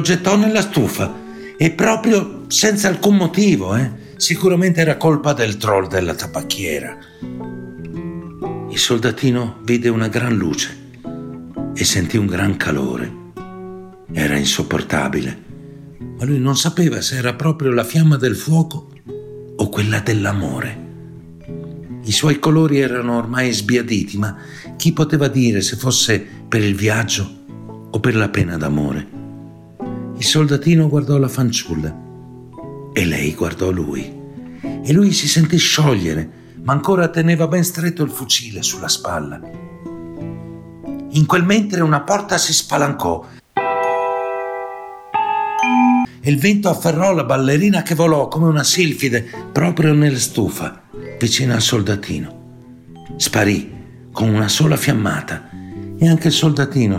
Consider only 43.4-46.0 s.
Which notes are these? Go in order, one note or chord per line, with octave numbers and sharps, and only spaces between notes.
G4 B4 E5
G#5
G#4 A5
B3 G5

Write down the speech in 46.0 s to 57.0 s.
e il vento afferrò la ballerina che volò come una silfide proprio nella stufa, vicino al soldatino. Sparì con una sola fiammata e anche il soldatino